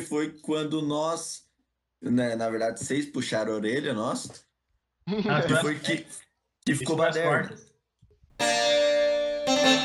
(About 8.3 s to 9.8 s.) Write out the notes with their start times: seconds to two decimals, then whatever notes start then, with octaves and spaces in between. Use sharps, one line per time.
8.40 A#3 D4
9.47 C4
9.56 D4
9.64 A3 C4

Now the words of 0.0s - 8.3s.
foi quando nós, né, na verdade, vocês puxaram a orelha, nós, Ah, que foi que, que ficou quartas.